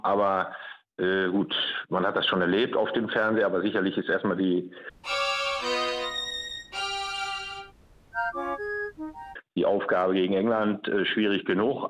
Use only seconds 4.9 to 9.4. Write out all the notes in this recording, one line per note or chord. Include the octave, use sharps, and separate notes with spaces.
C#5 G5 C#6 D6 E6 F6
B3 F4 D#5 G6
A#6
G4 G5 F6
F5 A#5 F6 G6
C#4 F4 D6
G#4 G#6
D#4
G5 A#5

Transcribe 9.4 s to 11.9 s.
die Aufgabe gegen England äh, schwierig genug.